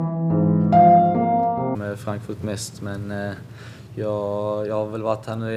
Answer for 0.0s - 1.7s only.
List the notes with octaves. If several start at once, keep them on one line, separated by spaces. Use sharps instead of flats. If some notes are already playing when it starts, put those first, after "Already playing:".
Already playing: E3
G#2
F3 F5
A#3
C3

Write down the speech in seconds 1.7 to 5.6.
med Frankfurt mest men jag, jag har väl varit här nu i